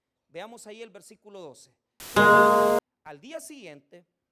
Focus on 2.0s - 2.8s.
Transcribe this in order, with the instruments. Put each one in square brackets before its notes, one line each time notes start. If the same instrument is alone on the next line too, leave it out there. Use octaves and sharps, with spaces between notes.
[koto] G#3 [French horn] A#3